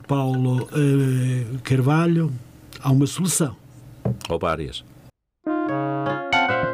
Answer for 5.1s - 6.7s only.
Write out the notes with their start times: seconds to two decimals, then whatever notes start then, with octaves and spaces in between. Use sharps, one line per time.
5.47 D#4 F4
5.68 C#3 C#5
6.06 C#4 F4
6.33 C4 F5 F#5 A5 F6
6.49 A#2 C5 E5 F5 F#6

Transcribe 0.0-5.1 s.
Paulo uh, Carvalho, há uma solução. Ou várias.